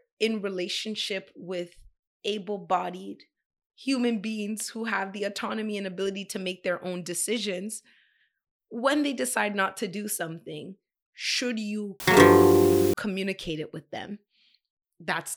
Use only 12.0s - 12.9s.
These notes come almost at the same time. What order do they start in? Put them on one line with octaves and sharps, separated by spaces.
F#3 A#3 A3 G2 F3